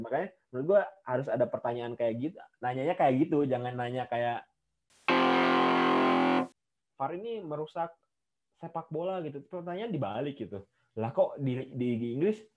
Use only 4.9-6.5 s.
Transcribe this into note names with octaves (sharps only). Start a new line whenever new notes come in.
C3 F3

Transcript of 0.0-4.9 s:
Makanya menurut gua harus ada pertanyaan kayak gitu. Nanyanya kayak gitu, jangan nanya kayak